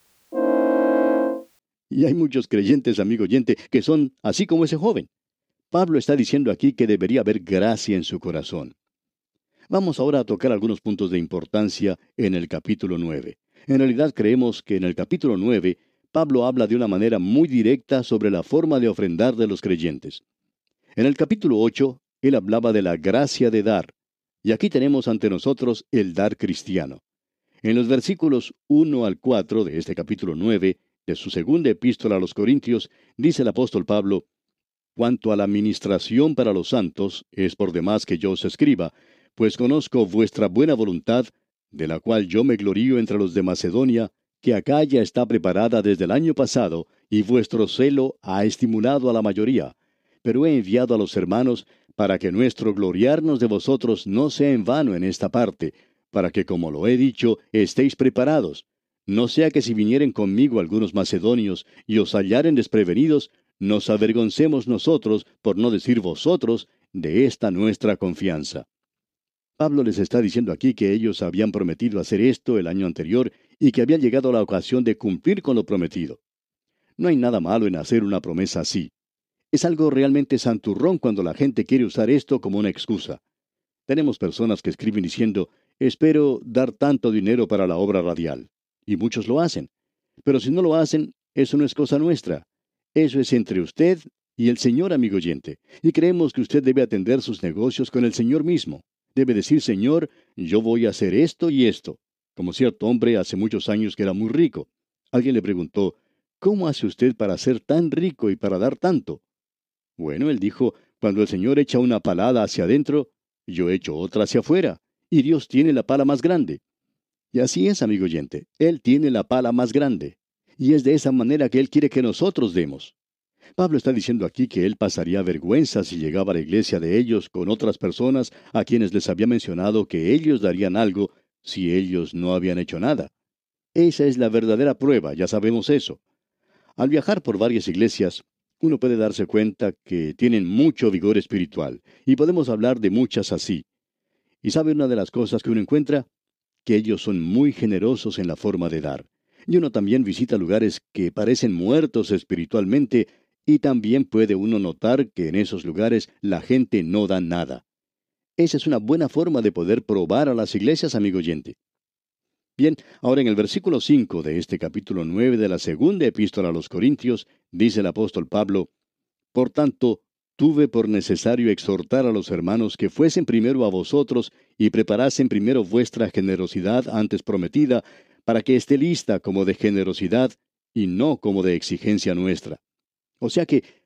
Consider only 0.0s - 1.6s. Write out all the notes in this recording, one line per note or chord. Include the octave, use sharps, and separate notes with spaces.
A#3 C#4 D#4 E4 C5